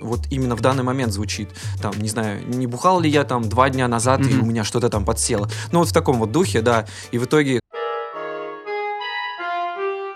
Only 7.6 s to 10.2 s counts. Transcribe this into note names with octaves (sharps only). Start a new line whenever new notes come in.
G#4 A#4 B4 D5 E5
D#3 F4 G#4 C#5
G#4
G#5 A#5 B5
F4
G4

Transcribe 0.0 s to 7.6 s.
Вот именно в данный момент звучит, там, не знаю, не бухал ли я там два дня назад, и Мгм. у меня что-то там подсело, ну, вот в таком вот духе, да, и в итоге,